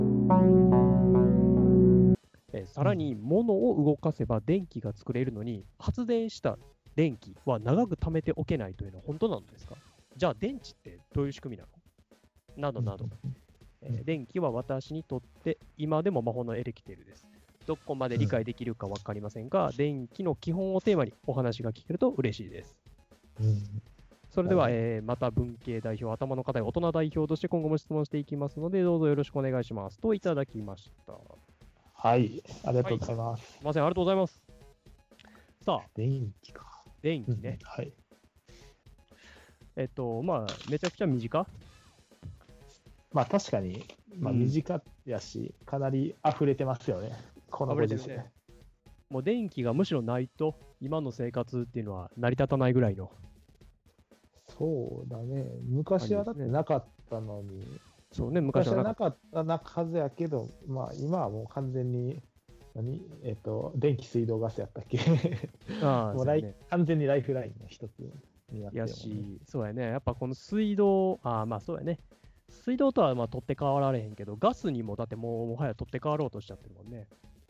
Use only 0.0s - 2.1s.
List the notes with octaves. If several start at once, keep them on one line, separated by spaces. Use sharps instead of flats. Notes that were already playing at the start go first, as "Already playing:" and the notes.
Already playing: C#2 B2
F#3
B2
B2
C#2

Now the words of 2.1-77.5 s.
えーさらに、物を動かせば電気が作れるのに、発電した電気は長く貯めておけないというのは本当なのですか？じゃあ電池ってどういう仕組みなの？などなど、えー電気は私にとって今でも魔法のエレキテルです。どこまで理解できるか分かりませんが、電気の基本をテーマにお話が聞けると嬉しいです。うん。それでは、はいえーまた文系代表、頭の固い大人代表として今後も質問していきますので、どうぞよろしくお願いします。といただきました。すはい、ありがとうございます。いません、ありがとうございます。さあ、電気か。電気ね。はい。えっと、まあ、めちゃくちゃ短まあ確かに、まあうん短やし、かなり溢れてますよね。このご時世。溢れてるねもう電気がむしろないと、今の生活っていうのは成り立たないぐらいの。そうだね。昔はだってなかったのに、そうね、昔昔ははなかったなはずやけど、まあ今はもう完全に、何？えっ、と、電気、水道、ガスやったっけ？た。ああ、 もライそうね。完全にライフラインの一つになってねやし、そうやね。やっぱこの水道、ああ、まあそうやね。水道とはまあ取って代わられへんけど、ガスにもだってもうもはや取って代わろうとしちゃってるもんね。